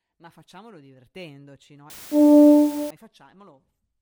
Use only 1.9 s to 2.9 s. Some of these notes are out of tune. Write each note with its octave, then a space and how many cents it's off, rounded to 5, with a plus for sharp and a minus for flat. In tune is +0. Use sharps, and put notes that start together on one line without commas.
D4 +10